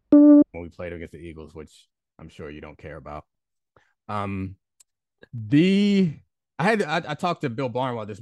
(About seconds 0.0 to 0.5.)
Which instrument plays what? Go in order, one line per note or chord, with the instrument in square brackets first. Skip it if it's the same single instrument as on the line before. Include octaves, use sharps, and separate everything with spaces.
[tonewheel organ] D4